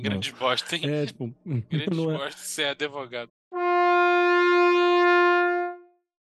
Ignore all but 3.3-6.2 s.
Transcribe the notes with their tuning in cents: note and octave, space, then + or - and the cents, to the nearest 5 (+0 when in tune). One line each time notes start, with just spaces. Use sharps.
F4 +15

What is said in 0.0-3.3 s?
Grande bosta, hein? É, tipo, Grande não é, bosta ser advogado.